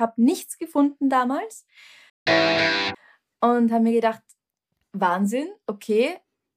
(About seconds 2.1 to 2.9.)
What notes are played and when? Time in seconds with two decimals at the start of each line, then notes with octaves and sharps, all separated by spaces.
2.28 G#2 E3 C#4 G4
2.59 G2 B4 F5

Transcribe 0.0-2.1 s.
Habe nichts gefunden damals